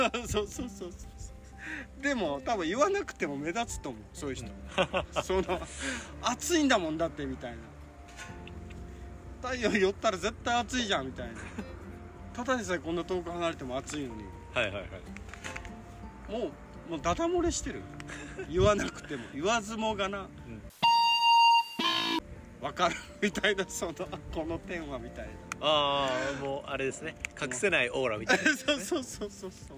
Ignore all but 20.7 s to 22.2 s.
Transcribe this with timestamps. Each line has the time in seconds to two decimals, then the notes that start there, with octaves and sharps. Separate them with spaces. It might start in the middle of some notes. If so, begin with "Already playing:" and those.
20.84 A#5
21.80 E4 C6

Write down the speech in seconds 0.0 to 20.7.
そうそうそうそうそう。でも多分言わなくても目立つと思うそういう人、その暑いんだもんだってみたいな太陽寄ったら絶対暑いじゃんみたいな。ただでさえこんな遠く離れても暑いのに。はいはいはい。もうもうダダ漏れしてる。言わなくても。言わずもがな。